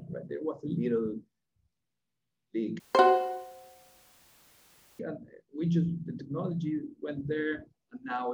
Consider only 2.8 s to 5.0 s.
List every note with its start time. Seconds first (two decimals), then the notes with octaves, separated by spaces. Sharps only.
2.95 F#4 C5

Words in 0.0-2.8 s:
right? There was a little leak,